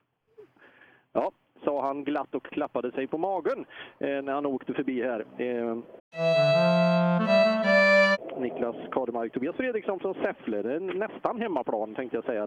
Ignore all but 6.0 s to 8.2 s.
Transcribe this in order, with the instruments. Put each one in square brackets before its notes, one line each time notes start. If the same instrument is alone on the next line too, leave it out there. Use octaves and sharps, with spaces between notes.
[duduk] E3 [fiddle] E5
[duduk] D3
F3
A3
[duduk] G3 [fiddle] E5
[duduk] A3
[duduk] G3 [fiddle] D5